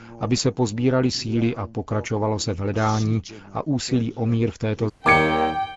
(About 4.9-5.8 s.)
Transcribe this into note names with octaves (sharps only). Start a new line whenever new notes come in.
D#2 D#3 G3 A#3 G5 D6 G#6 C#7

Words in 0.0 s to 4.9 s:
aby se pozbírali síly a pokračovalo se v hledání a úsilí o mír v této